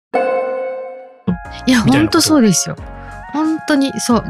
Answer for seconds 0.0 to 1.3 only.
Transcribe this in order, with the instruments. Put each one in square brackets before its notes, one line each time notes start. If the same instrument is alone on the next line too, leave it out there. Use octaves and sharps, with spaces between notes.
[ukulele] C5 F#5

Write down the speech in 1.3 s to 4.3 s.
うんいや、本当そうですよ。本当にそう。